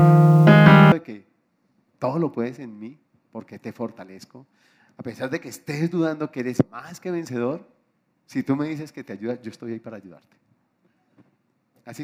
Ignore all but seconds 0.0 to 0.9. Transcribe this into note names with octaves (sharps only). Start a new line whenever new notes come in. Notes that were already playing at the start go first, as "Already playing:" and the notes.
Already playing: D#3 F3
G#3
G3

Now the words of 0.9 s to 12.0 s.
de que todo lo puedes en mí, porque te fortalezco, a pesar de que estés dudando que eres más que vencedor, si tú me dices que te ayudas, yo estoy ahí para ayudarte. Así